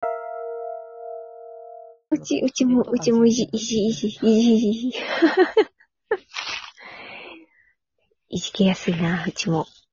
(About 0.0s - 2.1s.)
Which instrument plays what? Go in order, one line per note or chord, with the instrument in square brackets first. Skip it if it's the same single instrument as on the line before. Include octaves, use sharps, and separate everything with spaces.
[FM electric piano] A#4 E5 F5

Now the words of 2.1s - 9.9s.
うち、うちも、うちもいじ、いじ、いじ、いじ、いじ、いじ。けやすいな、うちも。